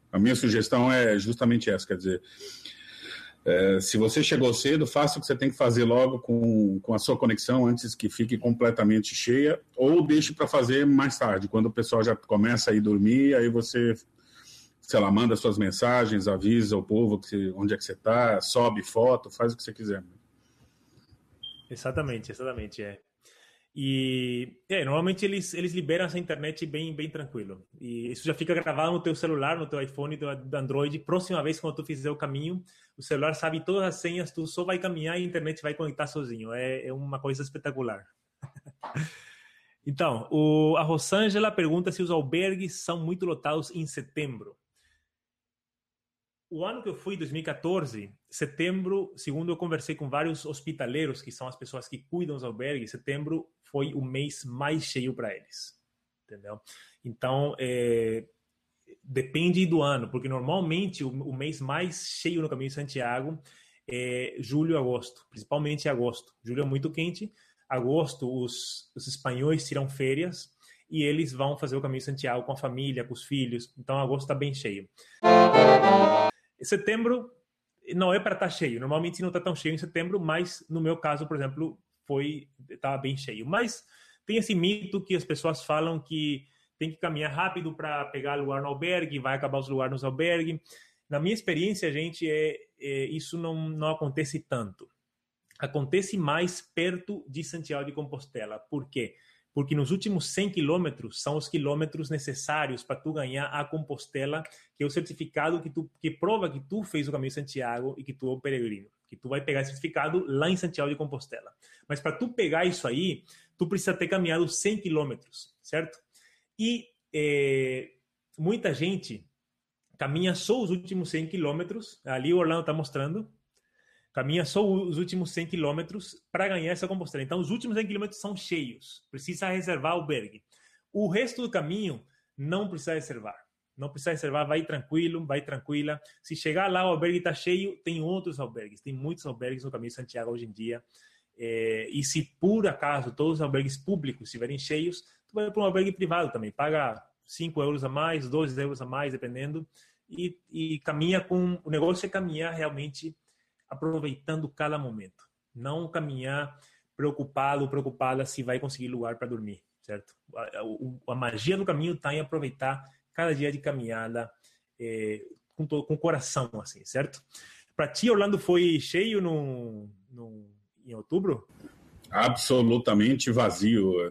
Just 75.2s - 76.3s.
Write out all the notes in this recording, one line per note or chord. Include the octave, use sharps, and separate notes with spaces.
A2 F3 A3 F4
C3 D#3 A3 A4
G4
A2 G3 G4
D#4
A2 A3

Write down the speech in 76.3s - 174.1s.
Setembro não é para estar tá cheio. Normalmente não está tão cheio em setembro, mas no meu caso, por exemplo, foi estava bem cheio. Mas tem esse mito que as pessoas falam que tem que caminhar rápido para pegar lugar no albergue, vai acabar os lugares nos albergue. Na minha experiência, gente, é, é, isso não, não acontece tanto. Acontece mais perto de Santiago de Compostela. Por quê? porque nos últimos 100 quilômetros são os quilômetros necessários para tu ganhar a Compostela, que é o certificado que, tu, que prova que tu fez o caminho de Santiago e que tu é um peregrino, que tu vai pegar esse certificado lá em Santiago de Compostela. Mas para tu pegar isso aí, tu precisa ter caminhado 100 quilômetros, certo? E é, muita gente caminha só os últimos 100 quilômetros, ali o Orlando está mostrando, caminha só os últimos 100 quilômetros para ganhar essa Compostela. Então, os últimos 100 quilômetros são cheios, precisa reservar albergue. O resto do caminho não precisa reservar. Não precisa reservar, vai tranquilo, vai tranquila. Se chegar lá, o albergue está cheio, tem outros albergues, tem muitos albergues no caminho de Santiago hoje em dia. É, e se por acaso todos os albergues públicos estiverem cheios, tu vai para um albergue privado também, paga 5 euros a mais, 12 euros a mais, dependendo, e, e caminha com. O negócio é caminhar realmente aproveitando cada momento. Não caminhar preocupado, preocupada se vai conseguir lugar para dormir, certo? A, a, a, magia do caminho está em aproveitar cada dia de caminhada é, com, todo, com coração, assim, certo? Para ti, Orlando foi cheio no, no, em outubro? Absolutamente vazio.